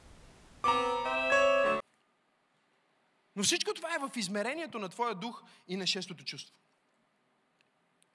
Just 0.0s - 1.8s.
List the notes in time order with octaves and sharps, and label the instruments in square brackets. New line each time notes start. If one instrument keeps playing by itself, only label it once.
[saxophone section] B3 C4 [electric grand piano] A#5 D6
[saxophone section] C4 E5
[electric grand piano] C#5 G#6
[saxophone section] D3 F#3 A3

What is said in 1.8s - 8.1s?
Но всичко това е в измерението на твоя дух и на шестото чувство.